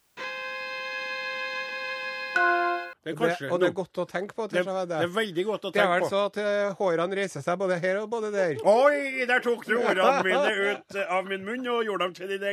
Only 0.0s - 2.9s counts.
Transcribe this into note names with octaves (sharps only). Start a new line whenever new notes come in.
C5 G#5
F4 F#6